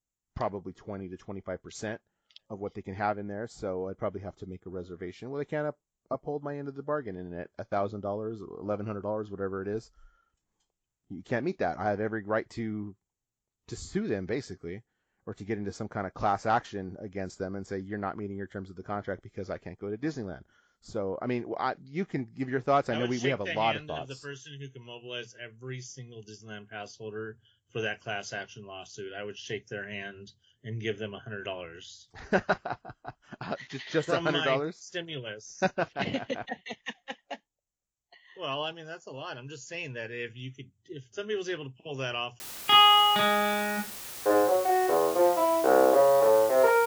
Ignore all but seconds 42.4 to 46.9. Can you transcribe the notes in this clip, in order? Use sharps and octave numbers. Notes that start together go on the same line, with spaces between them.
G#4
G#3
G#2
F#3
F#4
E2
F3
E4
C2
C#3
A2
C3
A#4